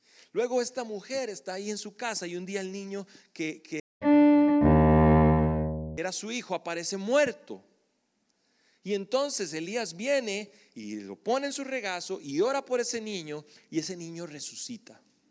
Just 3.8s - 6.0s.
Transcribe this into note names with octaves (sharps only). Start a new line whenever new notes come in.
D4
D#2